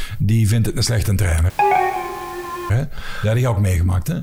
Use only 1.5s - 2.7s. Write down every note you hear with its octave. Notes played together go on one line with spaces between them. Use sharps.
G4 G#5
F#5
F#4 G5
F4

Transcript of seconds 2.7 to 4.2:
Hè? Dat heb je ook meegemaakt, hè?